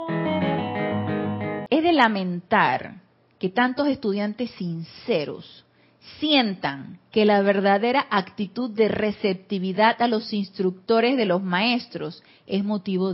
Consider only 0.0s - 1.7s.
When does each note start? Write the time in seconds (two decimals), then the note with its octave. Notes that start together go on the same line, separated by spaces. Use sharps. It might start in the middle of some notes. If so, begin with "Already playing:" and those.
Already playing: E4
0.09 E3 G#3
0.25 F#2 D#4
0.41 E3 G#3 C#4
0.58 G#2 B3
0.75 D#3 G#3
0.91 G#2
1.07 D#3 G#3
1.24 G#2
1.41 D#3 G#3